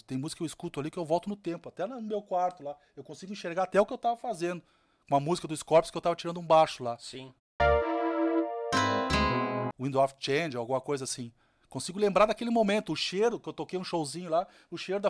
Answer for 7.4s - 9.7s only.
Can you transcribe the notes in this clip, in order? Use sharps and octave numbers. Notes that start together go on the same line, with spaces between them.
D2 A#4 D5 F5
E4
G#2 C4 E4 B4
D2 G#3 E4
B2